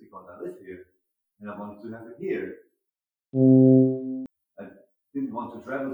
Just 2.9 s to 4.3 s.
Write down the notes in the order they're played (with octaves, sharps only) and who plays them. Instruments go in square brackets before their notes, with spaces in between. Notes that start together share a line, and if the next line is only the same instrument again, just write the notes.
[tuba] C3